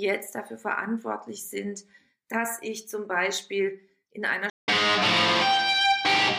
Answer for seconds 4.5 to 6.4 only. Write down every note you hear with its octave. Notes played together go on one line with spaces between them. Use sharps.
G#2 G#3
A2 F3
G5
G#2 G4